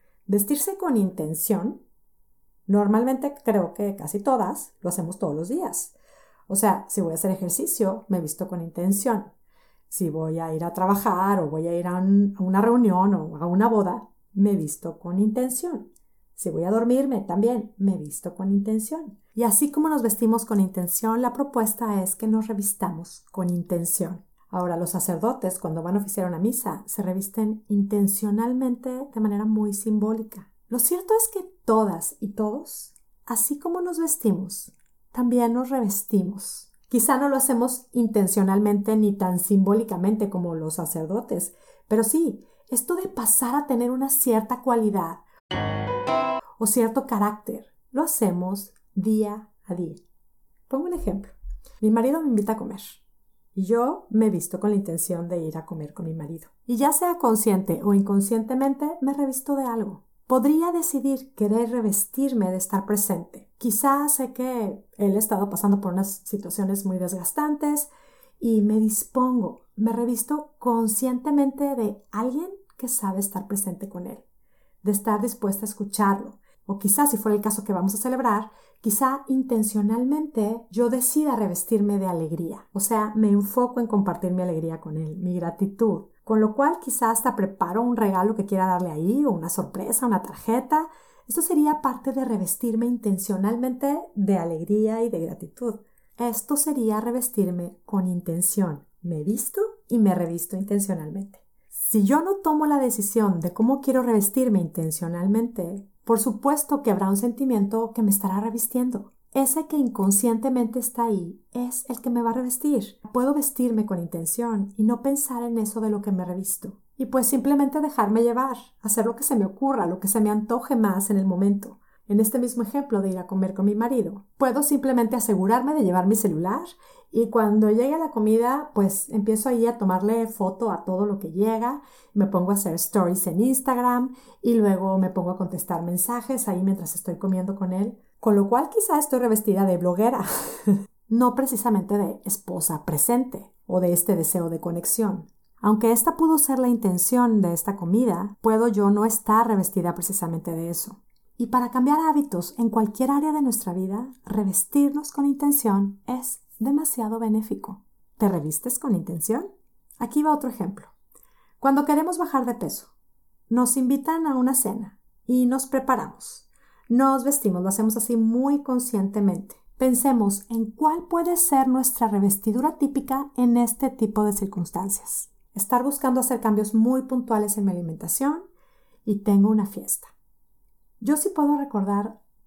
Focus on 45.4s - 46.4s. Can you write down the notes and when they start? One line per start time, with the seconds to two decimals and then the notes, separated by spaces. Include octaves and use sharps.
45.51 G#1 F#3 F#7
45.87 B4
46.07 C4 E4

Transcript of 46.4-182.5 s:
o cierto carácter. Lo hacemos día a día. Pongo un ejemplo. Mi marido me invita a comer y yo me visto con la intención de ir a comer con mi marido. Y ya sea consciente o inconscientemente, me revisto de algo. Podría decidir querer revestirme de estar presente. Quizás sé que él ha estado pasando por unas situaciones muy desgastantes y me dispongo, me revisto conscientemente de alguien que sabe estar presente con él, de estar dispuesta a escucharlo, o quizás si fuera el caso que vamos a celebrar, quizá intencionalmente yo decida revestirme de alegría. O sea, me enfoco en compartir mi alegría con él, mi gratitud. Con lo cual quizá hasta preparo un regalo que quiera darle ahí, o una sorpresa, una tarjeta. Esto sería parte de revestirme intencionalmente de alegría y de gratitud. Esto sería revestirme con intención. Me visto y me revisto intencionalmente. Si yo no tomo la decisión de cómo quiero revestirme intencionalmente, por supuesto que habrá un sentimiento que me estará revistiendo. Ese que inconscientemente está ahí es el que me va a revestir. Puedo vestirme con intención y no pensar en eso de lo que me revisto. Y pues simplemente dejarme llevar, hacer lo que se me ocurra, lo que se me antoje más en el momento. en este mismo ejemplo de ir a comer con mi marido, puedo simplemente asegurarme de llevar mi celular y cuando llegue la comida, pues empiezo ahí a tomarle foto a todo lo que llega, me pongo a hacer stories en Instagram y luego me pongo a contestar mensajes ahí mientras estoy comiendo con él, con lo cual quizá estoy revestida de bloguera, no precisamente de esposa presente o de este deseo de conexión. Aunque esta pudo ser la intención de esta comida, puedo yo no estar revestida precisamente de eso. Y para cambiar hábitos en cualquier área de nuestra vida, revestirnos con intención es demasiado benéfico. ¿Te revistes con intención? Aquí va otro ejemplo. Cuando queremos bajar de peso, nos invitan a una cena y nos preparamos. Nos vestimos, lo hacemos así muy conscientemente. Pensemos en cuál puede ser nuestra revestidura típica en este tipo de circunstancias. Estar buscando hacer cambios muy puntuales en mi alimentación y tengo una fiesta. Yo sí puedo recordar